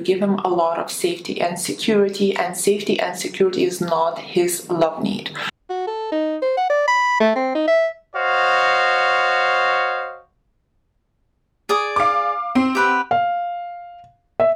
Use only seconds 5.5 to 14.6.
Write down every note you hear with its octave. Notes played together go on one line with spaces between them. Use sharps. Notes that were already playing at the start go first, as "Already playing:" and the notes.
F#4
A4
D#4
C5
F#5
D5
B5
A3
C4
D#4
E5
F#4 C5 C#5 D#5 F5
G#4 D5 D#6
F5 D6
C4 C6
G4 B4 F#5
F5
E5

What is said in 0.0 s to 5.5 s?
give him a lot of safety and security, and safety and security is not his love need.